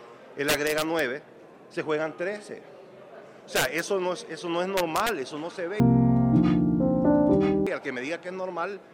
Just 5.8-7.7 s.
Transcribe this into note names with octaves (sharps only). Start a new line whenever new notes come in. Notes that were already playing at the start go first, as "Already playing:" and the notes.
Already playing: C2 C3 F3 A#3
D#2 D3 F3
C4
D4
D#2 D#3 G3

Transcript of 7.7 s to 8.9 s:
Y al que me diga que es normal,